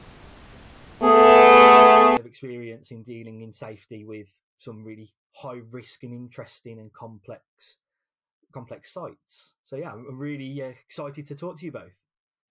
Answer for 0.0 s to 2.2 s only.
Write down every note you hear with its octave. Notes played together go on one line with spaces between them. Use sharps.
A3 B3 G#4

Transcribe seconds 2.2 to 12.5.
of experience in dealing in safety with some really high risk and interesting and complex complex sites. So yeah, I'm really uh, excited to talk to you both.